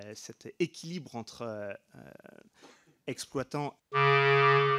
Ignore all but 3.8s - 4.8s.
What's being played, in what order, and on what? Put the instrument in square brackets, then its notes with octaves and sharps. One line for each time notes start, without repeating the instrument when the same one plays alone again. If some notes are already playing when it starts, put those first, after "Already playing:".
[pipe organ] C#3 [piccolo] D6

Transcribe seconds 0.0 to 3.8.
cet équilibre entre euh, exploitants